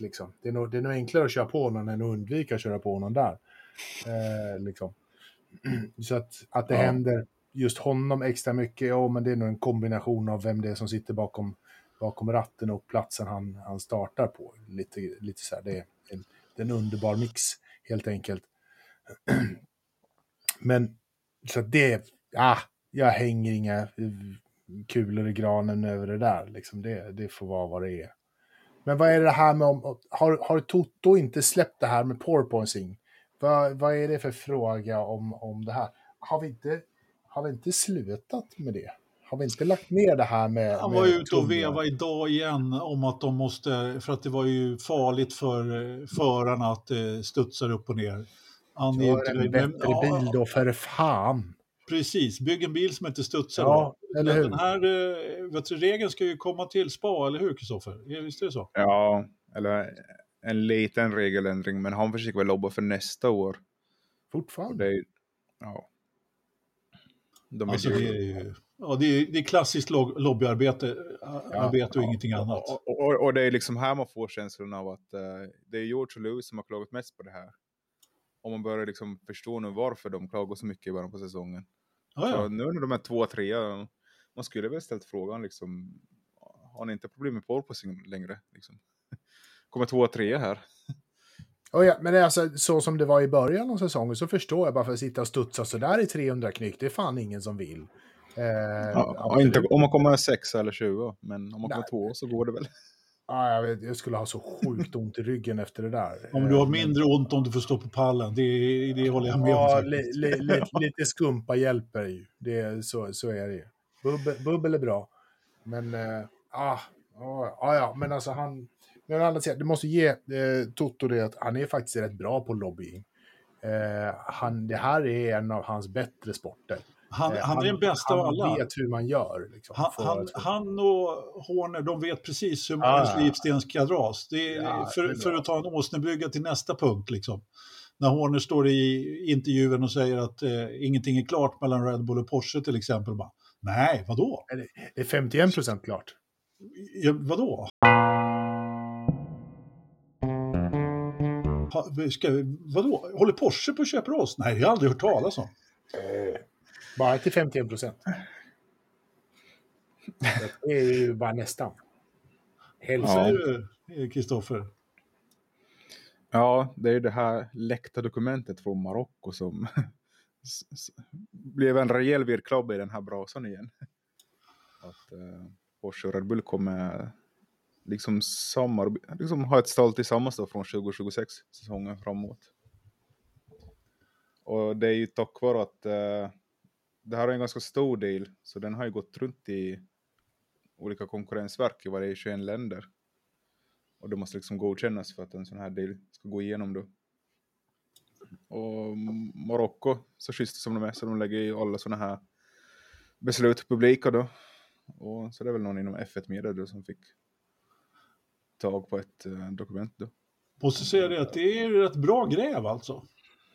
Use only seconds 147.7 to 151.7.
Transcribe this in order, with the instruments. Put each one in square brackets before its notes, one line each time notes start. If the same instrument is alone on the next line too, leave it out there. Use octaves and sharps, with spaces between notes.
[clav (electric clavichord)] A#2 B4 F5
[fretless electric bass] C3
F2
D3
D3
D2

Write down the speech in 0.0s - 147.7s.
Liksom. Det, är nog, det är nog enklare att köra på någon än att undvika att köra på någon där. Eh, liksom. Så att, att det ja. händer just honom extra mycket, ja men det är nog en kombination av vem det är som sitter bakom, bakom ratten och platsen han, han startar på. Lite, lite så här, det är en, det är en underbar mix helt enkelt. Men så det, ah, jag hänger inga kulor i granen över det där. Liksom det, det får vara vad det är. Men vad är det här med om... Har, har Toto inte släppt det här med porpoising? Vad, vad är det för fråga om, om det här? Har vi, inte, har vi inte slutat med det? Har vi inte lagt ner det här med... Han var ute och veva idag igen om att de måste, för att det var ju farligt för förarna att eh, studsar upp och ner. Han är en bättre bil då, för fan. Precis, bygg en bil som inte studsar. Ja, eller hur? Den här eh, vet du, regeln ska ju komma till spa, eller hur Kristoffer? Visst är det så? Ja, eller en liten regeländring, men han försöker väl lobba för nästa år. Fortfarande? Det är, ja. De alltså, det är ju... Ja, det är, det är klassiskt lobbyarbete ja, arbete och ja, ingenting annat. Och, och, och, det är liksom här man får känslan av att uh, det är George och Lewis som har klagat mest på det här. Om man börjar liksom förstå nu varför de klagar så mycket i början på säsongen. Ah, ja. nu när de är två, tre, man skulle väl ställt frågan liksom, har ni inte problem med porpoising längre? Liksom? Kommer två, tre här. Oh ja, men alltså, så som det var i början av säsongen så förstår jag bara för att sitta och studsa sådär i 300 knyck, det är fan ingen som vill. Eh, ja, inte, om man kommer sex eller 20, men om man kommer två så går det väl. Ja, jag, vet, jag skulle ha så sjukt ont i ryggen efter det där. Om du har eh, mindre ont om du får stå på pallen, det, det håller jag med ja, om. Li, li, li, lite skumpa hjälper ju. Det, så, så är det ju. Bubbel, bubbel är bra. Men, äh, ah, ah, ja, men alltså han... Men andra sidan, du måste ge eh, Toto det att han är faktiskt rätt bra på lobbying. Eh, han, det här är en av hans bättre sporter. Han, han, han är den bästa av alla. Han vet hur man gör. Liksom, han, han, han, och Horner, de vet precis hur Magnus ah, slipsten ska dras. Det är, ja, för, för, att ta en åsnebrygga till nästa punkt. Liksom. När Horner står i intervjun och säger att eh, ingenting är klart mellan Red Bull och Porsche till exempel. Bara, Nej, vadå? Det är 51 procent klart. Ja, vadå?